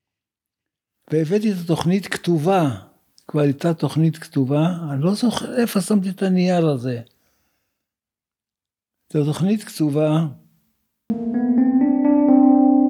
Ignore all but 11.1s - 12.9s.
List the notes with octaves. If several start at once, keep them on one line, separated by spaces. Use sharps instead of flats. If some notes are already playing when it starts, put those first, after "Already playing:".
Already playing: A3 A#3
B3
C4
D4
D4
C4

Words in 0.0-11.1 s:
והבאתי את התוכנית כתובה, כבר הייתה תוכנית כתובה, אני לא זוכר איפה שמתי את הנייר הזה. את התוכנית כתובה